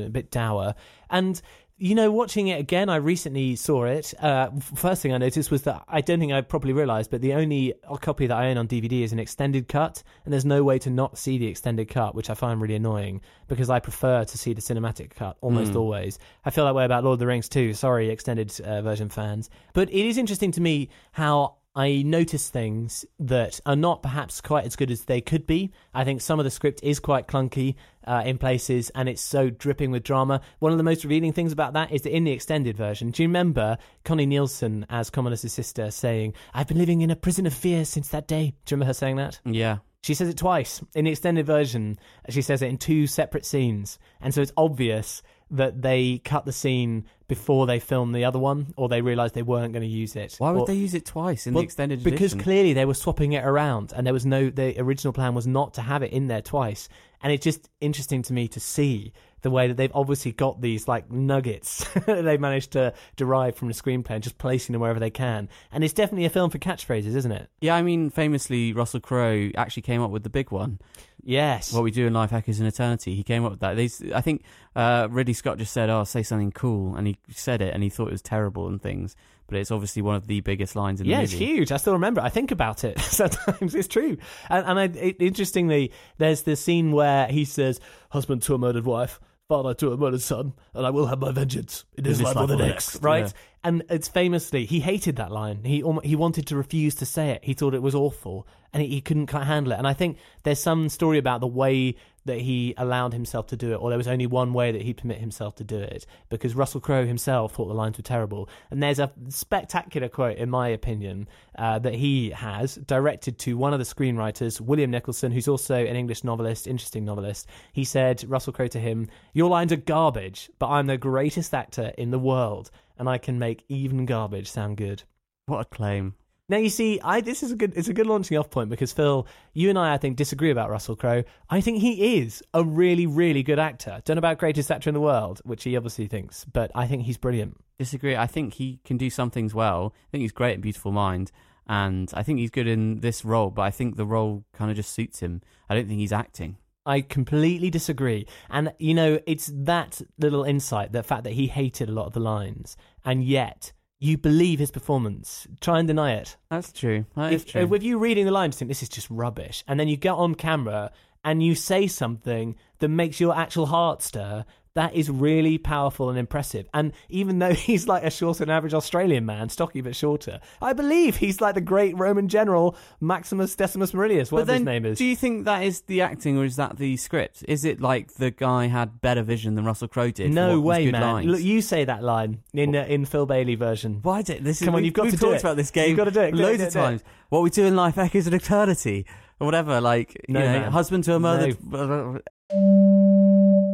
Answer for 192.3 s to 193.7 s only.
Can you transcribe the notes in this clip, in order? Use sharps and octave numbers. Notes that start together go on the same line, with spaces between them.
G3